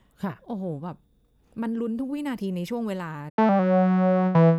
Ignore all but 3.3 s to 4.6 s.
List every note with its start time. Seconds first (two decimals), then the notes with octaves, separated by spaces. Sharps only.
3.38 A3
3.49 G3
3.59 F#3
4.35 E3